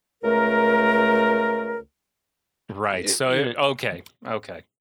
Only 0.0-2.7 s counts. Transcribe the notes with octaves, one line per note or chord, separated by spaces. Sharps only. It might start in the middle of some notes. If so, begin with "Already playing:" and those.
C#2 A3 A#4